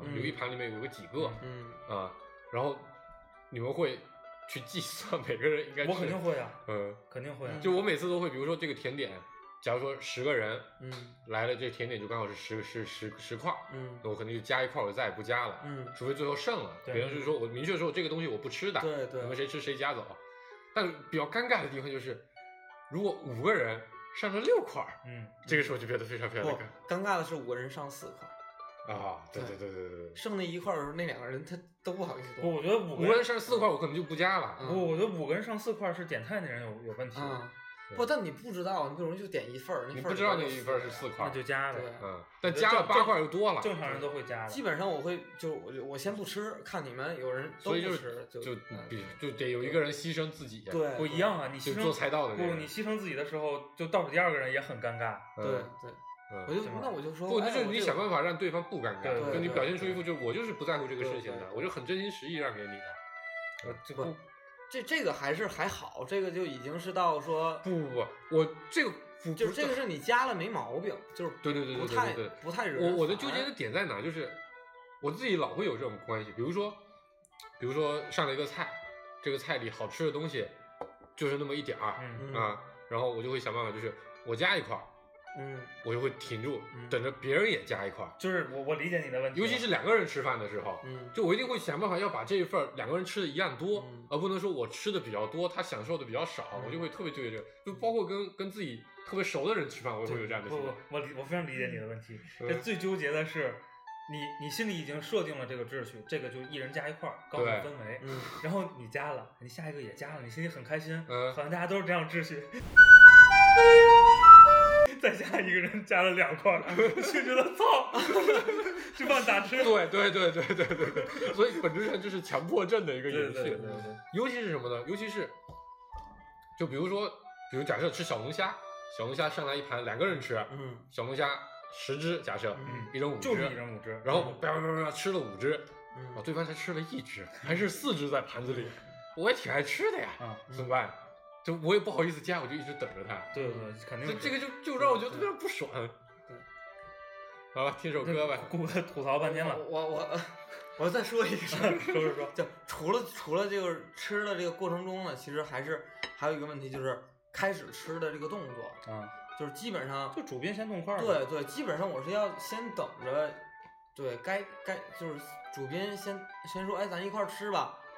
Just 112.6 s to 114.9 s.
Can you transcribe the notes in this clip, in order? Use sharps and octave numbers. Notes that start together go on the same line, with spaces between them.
F#6
B5
G5
A#4
A#5
B5
E6
D5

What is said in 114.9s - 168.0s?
再加一个人加了两块儿，就觉得操，这饭咋吃？对对对对对对对，所以本质上就是强迫症的一个游戏。对对对尤其是什么呢？尤其是，就比如说，比如假设吃小龙虾，小龙虾上来一盘，两个人吃，嗯小龙虾十只，假设，嗯一人五只，就是一人五只，然后叭叭叭叭吃了五只，啊，嗯对方才吃了一只，还是四只在盘子里，我也挺爱吃的呀，啊，怎么办？就我也不好意思加，我就一直等着他。对对对，肯定这这个就就让我觉得特别不爽。对，好吧，听首歌吧。顾哥吐槽半天了，我我 我我再说一个事儿，说说说， 就除了除了这个吃的这个过程中呢，其实还是还有一个问题，就是开始吃的这个动作，啊，就是基本上就主编先动筷儿，对对，基本上我是要先等着，对该该就是主宾先先说，哎，咱一块儿吃吧，